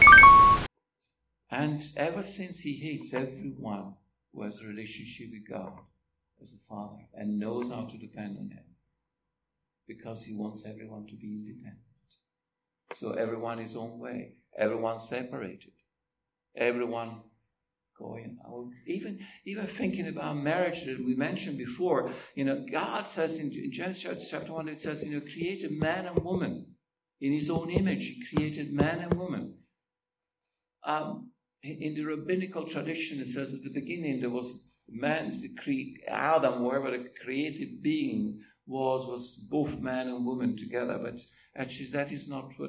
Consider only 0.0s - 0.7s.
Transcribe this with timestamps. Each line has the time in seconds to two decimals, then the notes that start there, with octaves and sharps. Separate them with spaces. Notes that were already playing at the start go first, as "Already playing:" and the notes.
0.02 C#7
0.07 D6
0.12 G6
0.18 C#7
0.23 C#6